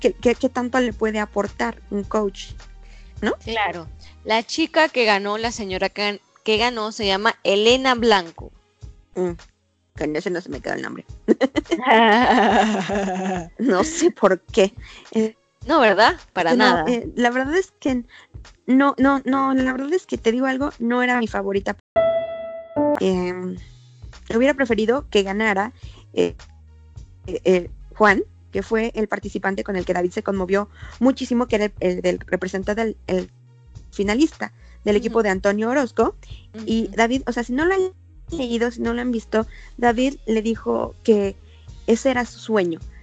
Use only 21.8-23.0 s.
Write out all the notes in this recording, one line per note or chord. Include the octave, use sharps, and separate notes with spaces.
E5
D4